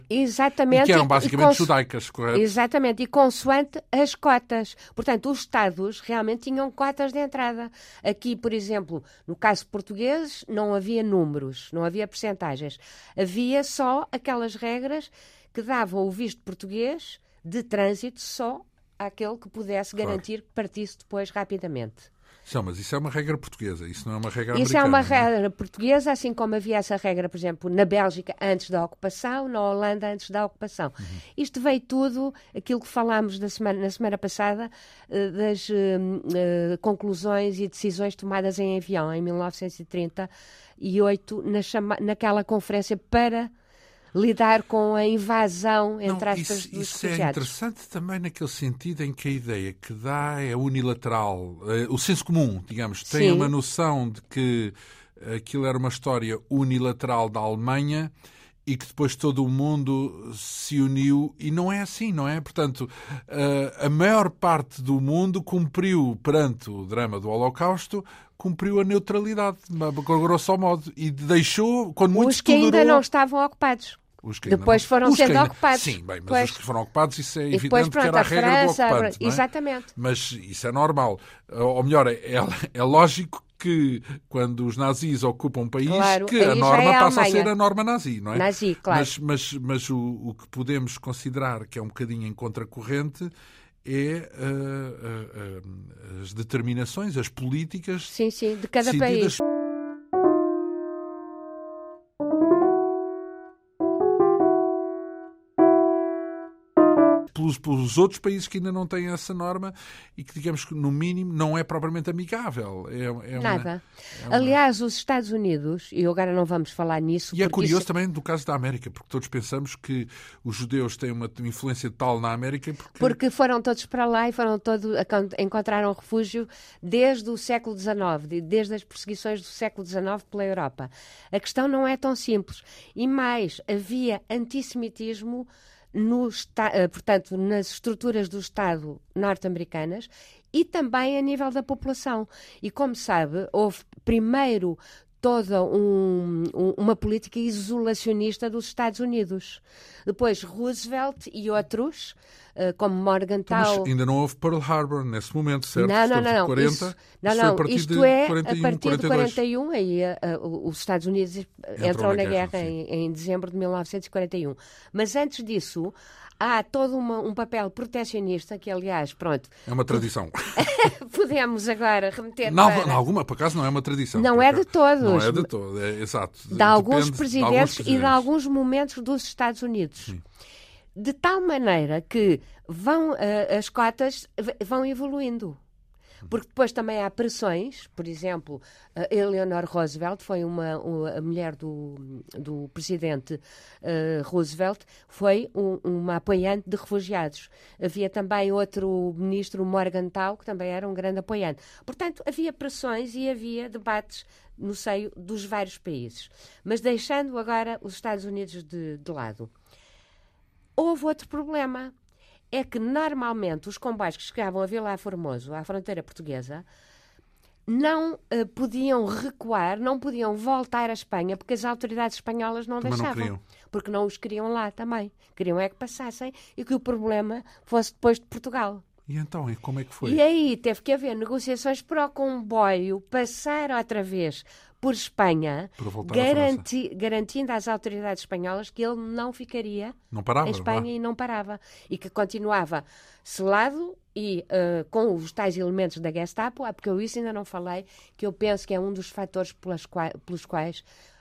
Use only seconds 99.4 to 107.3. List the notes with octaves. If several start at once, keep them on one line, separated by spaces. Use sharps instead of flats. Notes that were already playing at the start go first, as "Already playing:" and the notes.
Already playing: D4 E4
F#4
D#4 F4
D4
D#4
E4
F4
E4 F#4
E4 F#4
F#4 G#4
F4 G4
E4 F#4
E4 F#4
D#4 F4
D4 E4